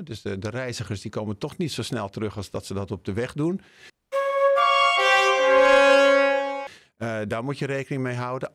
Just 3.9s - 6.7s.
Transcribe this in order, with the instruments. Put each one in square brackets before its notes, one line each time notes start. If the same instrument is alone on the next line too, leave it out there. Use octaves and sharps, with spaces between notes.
[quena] C#5
[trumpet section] F5 C#6 [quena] D6
[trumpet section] G4 [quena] C5
[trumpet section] C#4